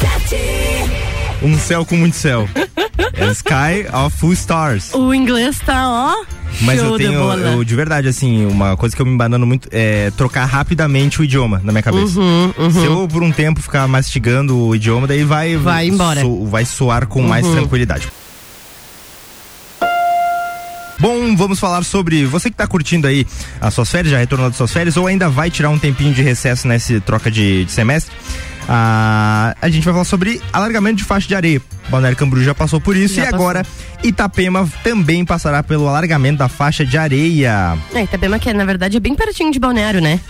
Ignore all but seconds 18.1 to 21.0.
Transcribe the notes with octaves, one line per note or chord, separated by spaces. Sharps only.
F5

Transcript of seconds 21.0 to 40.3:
Bom, vamos falar sobre você que tá curtindo aí as suas férias, já retornou das suas férias, ou ainda vai tirar um tempinho de recesso nessa troca de, de semestre. Ah, a gente vai falar sobre alargamento de faixa de areia. Balneário Camboriú já passou por isso Já e passou. agora Itapema também passará pelo alargamento da faixa de areia. É, Itapema que na verdade é bem pertinho de Balneário, né?